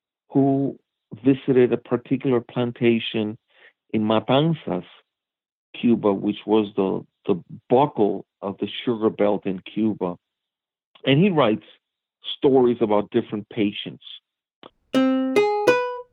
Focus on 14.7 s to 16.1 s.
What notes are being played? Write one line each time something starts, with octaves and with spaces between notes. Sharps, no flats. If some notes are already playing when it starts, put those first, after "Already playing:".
C4
G#4
B4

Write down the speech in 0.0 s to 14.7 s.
who visited a particular plantation in Matanzas, Cuba, which was the, the buckle of the sugar belt in Cuba. And he writes stories about different patients.